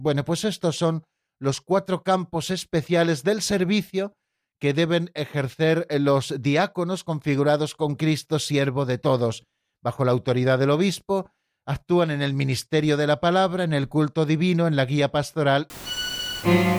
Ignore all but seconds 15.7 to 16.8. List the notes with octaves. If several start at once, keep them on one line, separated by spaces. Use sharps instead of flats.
F#6
G#2 F3 F#3 F4